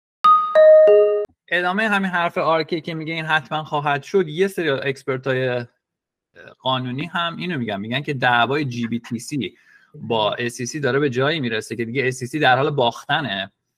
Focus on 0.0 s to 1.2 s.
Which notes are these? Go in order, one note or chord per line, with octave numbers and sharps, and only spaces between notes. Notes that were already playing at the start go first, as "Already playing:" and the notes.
D#6
D#5
G#4